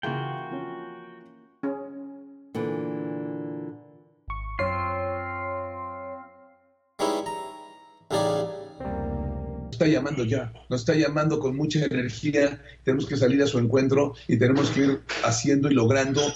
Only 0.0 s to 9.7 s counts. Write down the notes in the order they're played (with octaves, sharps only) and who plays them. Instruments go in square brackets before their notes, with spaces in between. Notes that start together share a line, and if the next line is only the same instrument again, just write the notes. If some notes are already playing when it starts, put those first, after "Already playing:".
[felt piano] C#3 G#4 [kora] E3 A#3 F4 [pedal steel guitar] F#4 G5
[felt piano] F3 C#4
[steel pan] C#4 G#4
[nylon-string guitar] A#2 D3 E3
[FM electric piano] G#1 C#6
[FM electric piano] F#2 C#5 C7 [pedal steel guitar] C4 F4
[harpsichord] G3 G#3 B3 C#4 D#4 E4
A#5
A1 C#3 G3 D#4 G#4 D5
[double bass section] F1 C#2 A#3 [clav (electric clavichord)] G3 C4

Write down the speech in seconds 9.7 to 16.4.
está llamando ya, nos está llamando con mucha energía. Tenemos que salir a su encuentro y tenemos que ir haciendo y logrando